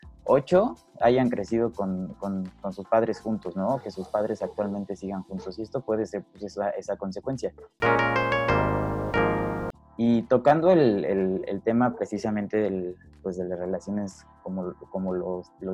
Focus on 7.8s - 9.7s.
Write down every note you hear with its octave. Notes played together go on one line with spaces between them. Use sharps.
A#2 G#3 C#4 A#4
A#4
C5
C#5
G#1 G#2 G3 A#3 C5
G#1 G#2 F3 A#3 A#4